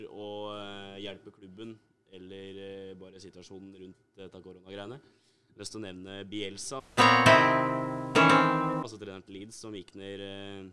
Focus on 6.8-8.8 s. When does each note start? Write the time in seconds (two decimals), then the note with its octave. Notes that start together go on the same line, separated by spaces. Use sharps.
6.97 A#2 B3 C4 C#5 F#5 A#5
7.26 C3 D#3 C4 E4 D#5 G5
8.15 D#3 E3 C#4
8.29 C4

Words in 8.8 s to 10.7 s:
altså treneren til Leeds, som gikk ned